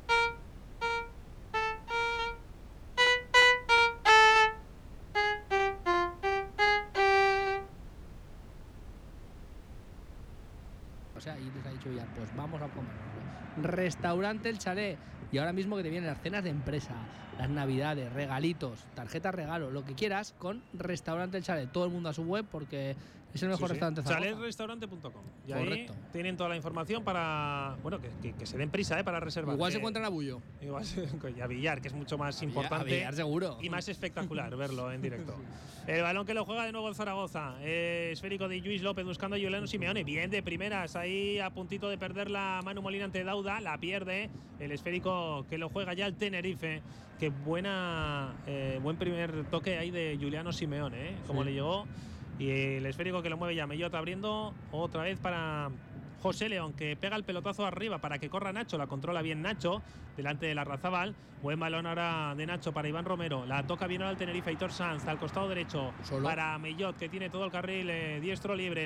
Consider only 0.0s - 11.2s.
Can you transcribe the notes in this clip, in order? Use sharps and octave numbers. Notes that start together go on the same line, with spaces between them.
A#4
A#4
A4
A#4
B4
B4
A#4
A4
G#4
G4
F4
G4
G#4
G4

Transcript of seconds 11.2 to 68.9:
O sea, y les ha dicho Villar, pues vamos a comer. Restaurante El Chalet. Y ahora mismo que te vienen las cenas de empresa, las navidades, regalitos, tarjetas regalo, lo que quieras, con Restaurante El Chalet. Todo el mundo a su web porque es el mejor Sí, sí. restaurante Zaragoza. Chaletrestaurante.com. Y ahí Correcto. tienen toda la información para. Bueno, que, que- que se den prisa, ¿eh? Para reservar. Igual se encuentran a Bullo. Igual se- y a Villar, que es mucho más importante. a Villar seguro. Y más espectacular verlo en directo. El balón que lo juega de nuevo el Zaragoza. Eh, esférico de Luis López buscando a Juliano Simeone. Bien de primeras. Ahí a puntito de perder la Manu Molina ante Dauda. La pierde. El esférico que lo juega ya el Tenerife. Qué buena, eh, buen primer toque ahí de Juliano Simeone. ¿eh? Como Sí. le llegó. Y el esférico que lo mueve ya Mellot abriendo otra vez para José León, que pega el pelotazo arriba para que corra Nacho, la controla bien Nacho, delante de la Razabal. Buen balón ahora de Nacho para Iván Romero. La toca bien ahora el Tenerife, Hitor Sanz, al costado derecho Solo. para Mellot, que tiene todo el carril eh, diestro libre.